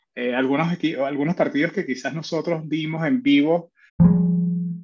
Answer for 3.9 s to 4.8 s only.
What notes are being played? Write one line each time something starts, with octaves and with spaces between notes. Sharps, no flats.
F3 G3 G#3